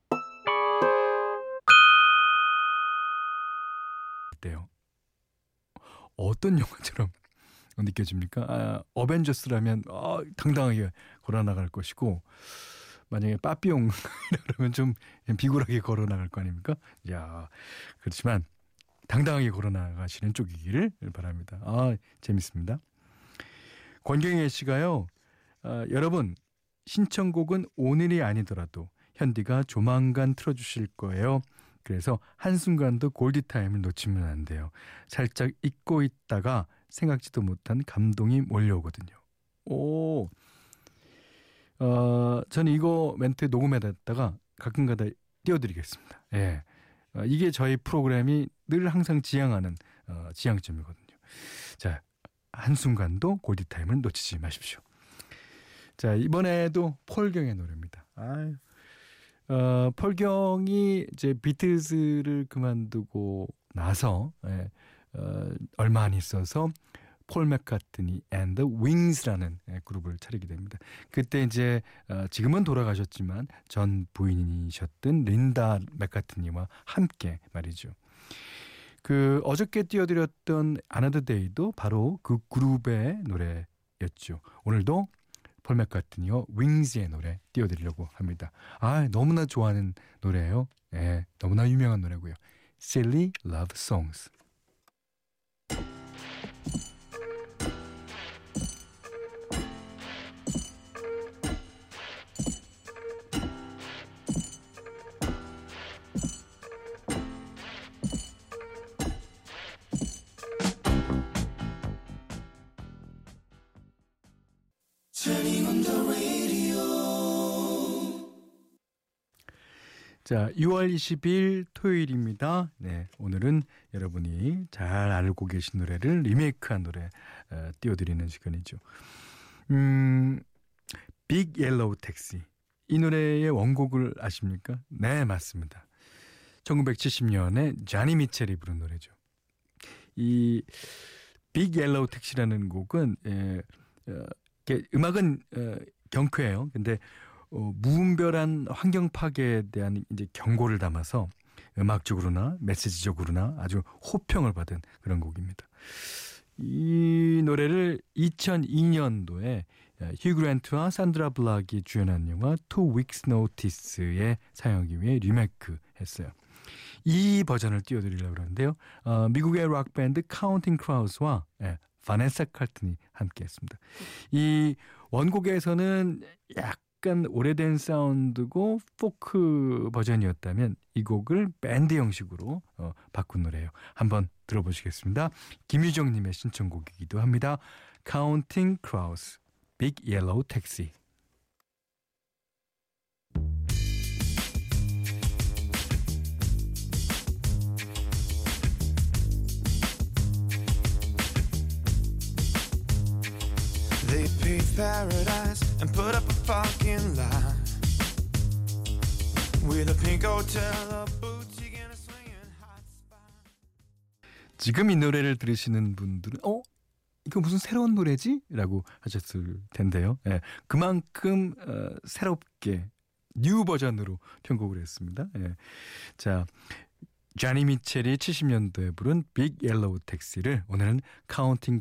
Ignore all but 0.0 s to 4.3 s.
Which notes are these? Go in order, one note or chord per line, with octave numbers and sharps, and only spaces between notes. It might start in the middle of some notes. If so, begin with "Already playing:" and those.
E6
G#4 D5 B5 C#6
C5
D#6 F6 F#6 D#7 G7